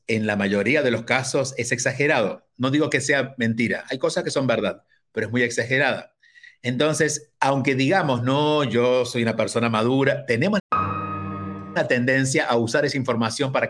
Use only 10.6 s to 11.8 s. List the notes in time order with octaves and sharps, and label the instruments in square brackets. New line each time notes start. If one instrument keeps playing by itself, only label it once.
[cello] G2 D#3 [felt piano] D#6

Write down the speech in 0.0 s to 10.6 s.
en la mayoría de los casos es exagerado. No digo que sea mentira, hay cosas que son verdad, pero es muy exagerada. Entonces, aunque digamos, no, yo soy una persona madura, tenemos